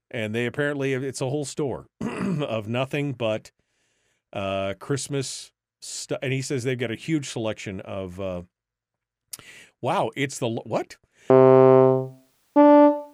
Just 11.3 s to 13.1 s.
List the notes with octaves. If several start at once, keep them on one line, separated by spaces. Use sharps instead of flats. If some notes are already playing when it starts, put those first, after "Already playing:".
Already playing: C3
D4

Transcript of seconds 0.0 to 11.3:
And they apparently, it's a whole store of nothing but uh, Christmas stuff. And he says they've got a huge selection of, uh, wow, it's the, what?